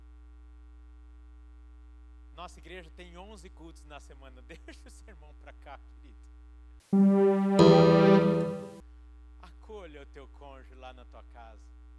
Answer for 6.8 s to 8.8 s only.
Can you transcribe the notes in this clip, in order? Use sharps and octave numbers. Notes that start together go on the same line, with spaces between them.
G3
E2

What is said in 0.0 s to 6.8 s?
Nossa igreja tem 11 cultos na semana. Deixa o sermão para cá, querido.